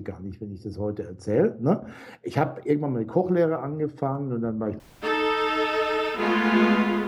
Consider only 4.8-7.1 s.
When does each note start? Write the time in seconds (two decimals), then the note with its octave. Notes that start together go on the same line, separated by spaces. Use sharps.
5.02 D#4 A4
6.18 G#3 A3 B3 F4